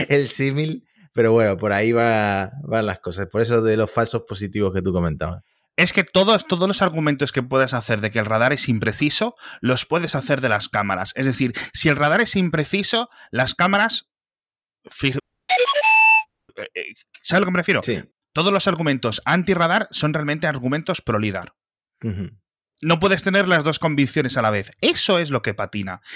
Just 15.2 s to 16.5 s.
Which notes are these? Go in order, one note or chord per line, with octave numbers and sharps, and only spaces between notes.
F#5
B4
C#6
D5
A5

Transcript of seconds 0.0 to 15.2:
el símil, pero bueno, por ahí va, van las cosas. Por eso de los falsos positivos que tú comentabas. Es que todos, todos los argumentos que puedes hacer de que el radar es impreciso, los puedes hacer de las cámaras. Es decir, si el radar es impreciso, las cámaras. Eh,